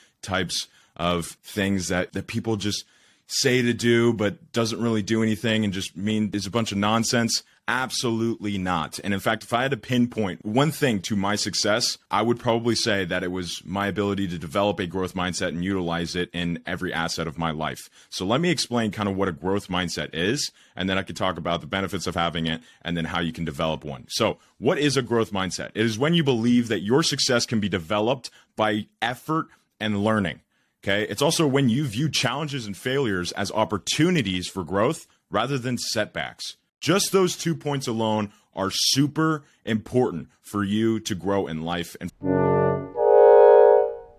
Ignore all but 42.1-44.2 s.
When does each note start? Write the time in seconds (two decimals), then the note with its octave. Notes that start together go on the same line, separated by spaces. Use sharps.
42.24 F#2 C#3 D4
42.97 G#4 A#4 C5 D5 F#5 G#5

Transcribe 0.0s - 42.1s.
types of things that, that people just say to do, but doesn't really do anything and just mean is a bunch of nonsense? Absolutely not. And in fact, if I had to pinpoint one thing to my success, I would probably say that it was my ability to develop a growth mindset and utilize it in every asset of my life. So let me explain kind of what a growth mindset is, and then I could talk about the benefits of having it and then how you can develop one. So, what is a growth mindset? It is when you believe that your success can be developed by effort and learning. Okay. It's also when you view challenges and failures as opportunities for growth rather than setbacks. Just those two points alone are super important for you to grow in life and